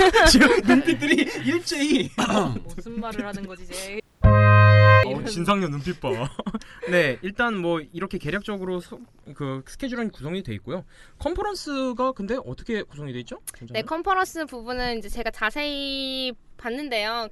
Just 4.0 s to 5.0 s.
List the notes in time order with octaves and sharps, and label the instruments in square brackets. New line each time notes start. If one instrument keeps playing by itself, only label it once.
[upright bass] G#2 [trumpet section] C5 D#5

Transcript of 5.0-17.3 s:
어, 진상녀 눈빛 봐. 네, 일단 뭐 이렇게 개략적으로 소- 그 스케줄은 구성이 돼 있고요. 컨퍼런스가 근데 어떻게 구성이 돼 있죠? 네, 컨퍼런스 부분은 이제 제가 자세히 봤는데요.